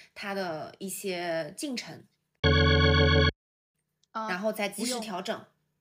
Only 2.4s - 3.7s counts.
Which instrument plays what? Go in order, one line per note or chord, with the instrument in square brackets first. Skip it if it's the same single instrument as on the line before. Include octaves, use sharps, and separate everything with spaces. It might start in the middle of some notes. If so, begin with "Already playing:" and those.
[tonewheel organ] E2 D3 C#5 C#6 F#6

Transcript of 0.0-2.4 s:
他的一些进程，